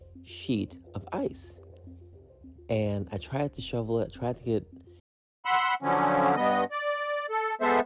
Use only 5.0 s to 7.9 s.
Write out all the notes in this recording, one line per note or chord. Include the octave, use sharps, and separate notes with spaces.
F#5 B5 C6 E6
D3 F3 F#3 C#4
G2 B3 D#5
D5
A4
G#3 B3 A4 C5 E5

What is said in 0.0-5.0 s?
sheet of ice. And I tried to shovel it, tried to get